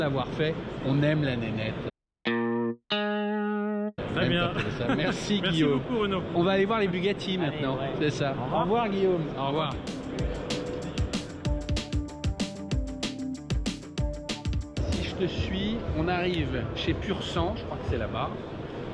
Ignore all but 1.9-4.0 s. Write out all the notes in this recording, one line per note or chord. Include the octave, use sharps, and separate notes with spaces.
A#2
G#3